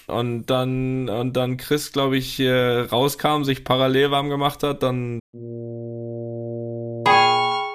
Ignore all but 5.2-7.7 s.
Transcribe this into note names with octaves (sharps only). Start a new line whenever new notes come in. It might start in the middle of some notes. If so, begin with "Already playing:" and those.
A#2
G#4 G5 B5 C#6 F6